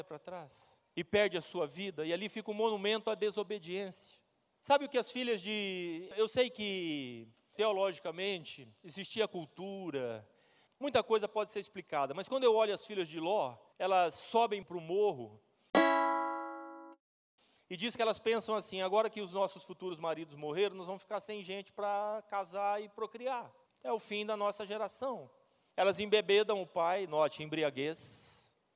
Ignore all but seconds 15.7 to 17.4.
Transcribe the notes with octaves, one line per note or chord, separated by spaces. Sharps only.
C#4 E4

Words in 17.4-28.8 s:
e diz que elas pensam assim: agora que os nossos futuros maridos morreram, nós vamos ficar sem gente para casar e procriar. É o fim da nossa geração. Elas embebedam o pai, note, embriaguez,